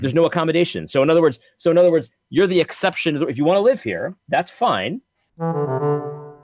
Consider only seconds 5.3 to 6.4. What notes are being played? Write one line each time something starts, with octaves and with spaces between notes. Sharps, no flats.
E3
D3
C3
D3